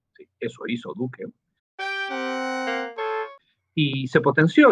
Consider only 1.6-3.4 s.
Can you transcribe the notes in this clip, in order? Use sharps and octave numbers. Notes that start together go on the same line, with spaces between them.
G4 G5
C4 A#4 F#5
A#3
F4 G#4 A4 C5 C#5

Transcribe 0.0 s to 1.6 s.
Sí, eso hizo Duque.